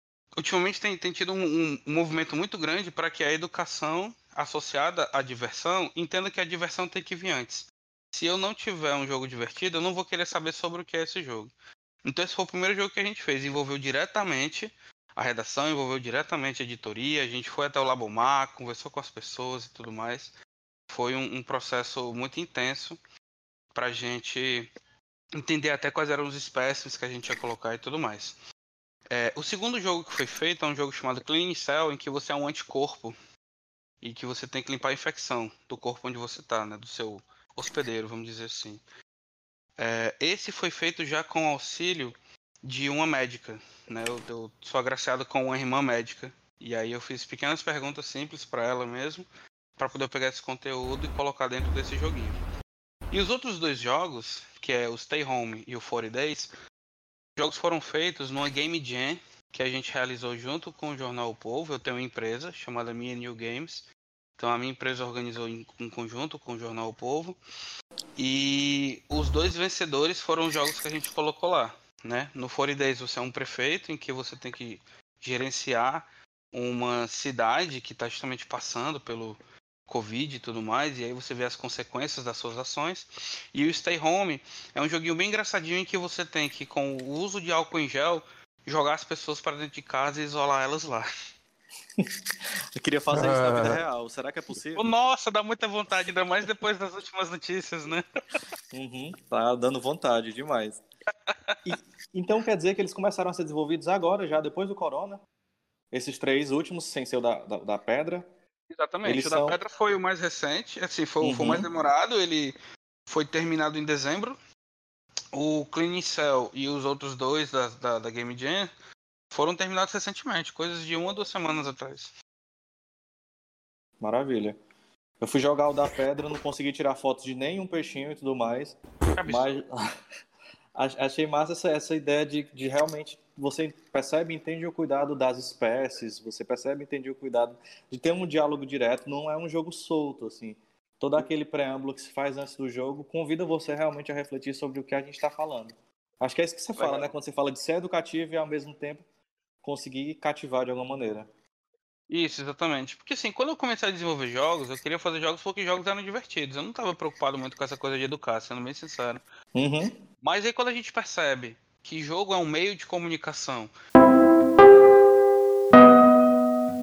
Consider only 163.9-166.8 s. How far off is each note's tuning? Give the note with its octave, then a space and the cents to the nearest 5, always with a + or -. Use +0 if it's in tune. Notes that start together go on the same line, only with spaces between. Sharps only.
C4 +0 E4 +0
G4 +30 C5 -10
B3 +0 D#5 +20 F#5 +0